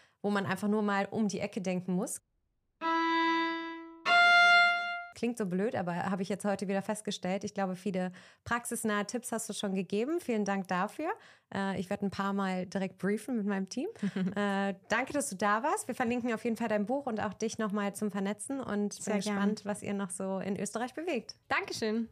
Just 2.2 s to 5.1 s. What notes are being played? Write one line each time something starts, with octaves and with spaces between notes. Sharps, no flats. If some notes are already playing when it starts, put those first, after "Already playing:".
E4
F5